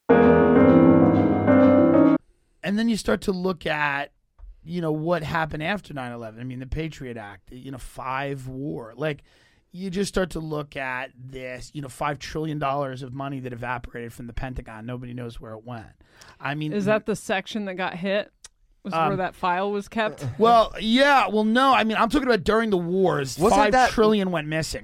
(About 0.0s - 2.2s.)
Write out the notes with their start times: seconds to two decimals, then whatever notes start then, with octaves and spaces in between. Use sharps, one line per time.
0.09 E2 G#3 A#3
0.25 E2
0.40 E2
0.55 G2 A#3 C4
0.70 E3
0.87 G2
1.02 G#2
1.17 G#2
1.32 G#2
1.47 G2 C4 D4
1.63 G2
1.78 E3
1.93 C#4 D#4